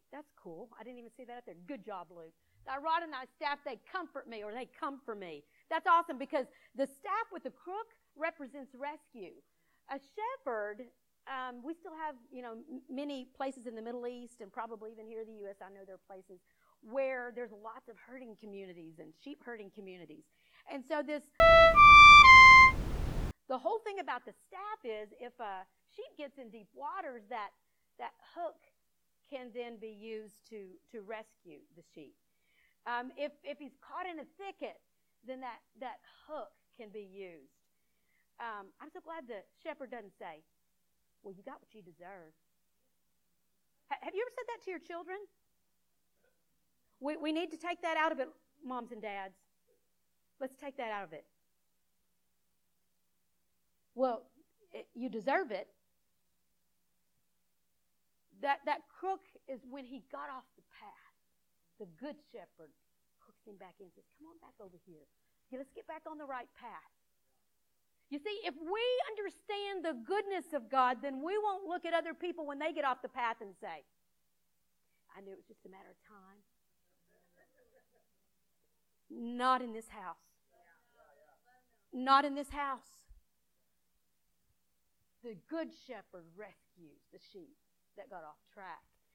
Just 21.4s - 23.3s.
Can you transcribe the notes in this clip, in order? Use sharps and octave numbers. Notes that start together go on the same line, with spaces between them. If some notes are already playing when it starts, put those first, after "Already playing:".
Already playing: E5
D6
C6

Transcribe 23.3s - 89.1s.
the whole thing about the staff is if a sheep gets in deep waters, that, that hook can then be used to, to rescue the sheep. Um, if, if he's caught in a thicket, then that, that hook can be used. Um, I'm so glad the shepherd doesn't say, well, you got what you deserve. Have you ever said that to your children? We, we need to take that out of it, moms and dads. Let's take that out of it. Well, it, you deserve it. That, that crook is when he got off the path. The good shepherd hooks him back in and says, Come on back over here. Yeah, let's get back on the right path. You see, if we understand the goodness of God, then we won't look at other people when they get off the path and say, I knew it was just a matter of time. Not in this house. Not in this house. The good shepherd rescues the sheep that got off track.